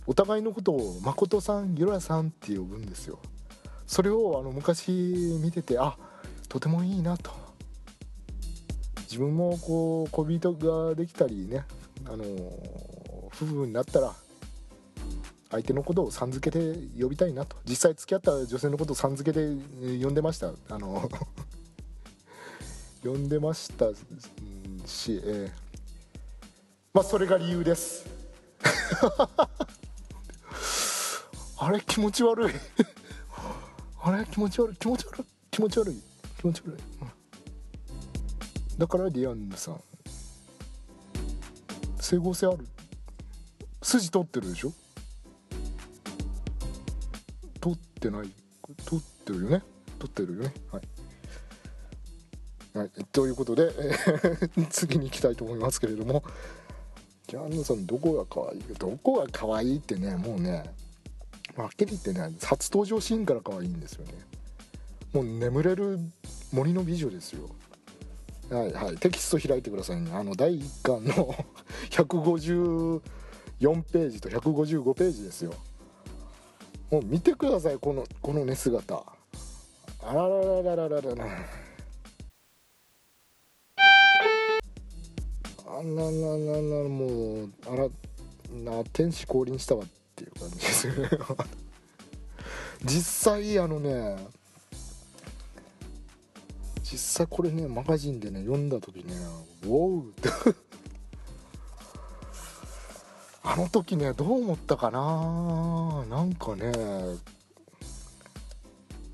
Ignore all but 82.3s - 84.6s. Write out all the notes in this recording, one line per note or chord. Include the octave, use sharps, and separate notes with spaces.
G5
A4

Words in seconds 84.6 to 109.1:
あららららもうあらな天使降臨したわっていう感じです。実際あのね実際これねマガジンでね読んだ時ね「ウォー!」って。あの時ねどう思ったかな。なんかね